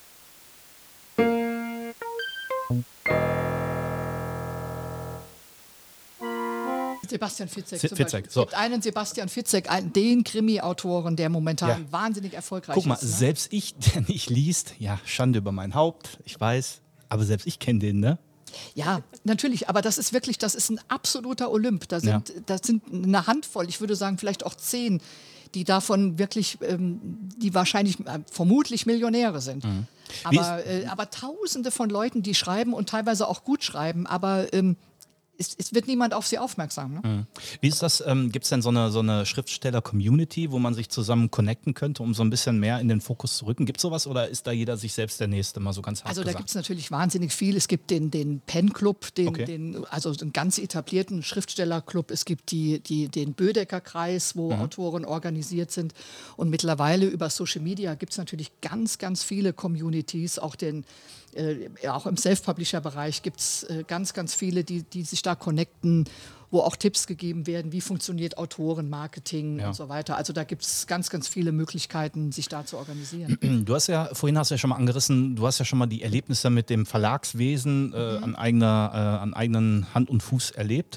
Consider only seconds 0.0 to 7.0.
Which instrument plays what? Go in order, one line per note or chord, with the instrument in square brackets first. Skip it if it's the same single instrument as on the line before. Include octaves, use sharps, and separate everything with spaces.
[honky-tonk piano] A#3
[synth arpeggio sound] A#4
G6
C5
B2
[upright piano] E1 D#5 C7
[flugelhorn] A#3 [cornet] F4 [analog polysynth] B5
[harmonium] C4